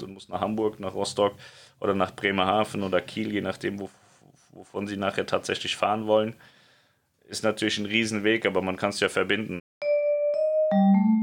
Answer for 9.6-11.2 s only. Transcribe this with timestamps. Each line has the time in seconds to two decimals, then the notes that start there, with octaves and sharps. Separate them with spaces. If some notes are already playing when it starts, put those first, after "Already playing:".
9.82 D5
10.34 D#5
10.71 G3
10.94 A3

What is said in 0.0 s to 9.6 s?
und muss nach Hamburg, nach Rostock oder nach Bremerhaven oder Kiel, je nachdem, wo, wovon sie nachher tatsächlich fahren wollen. Ist natürlich ein Riesenweg, aber man kann es ja verbinden.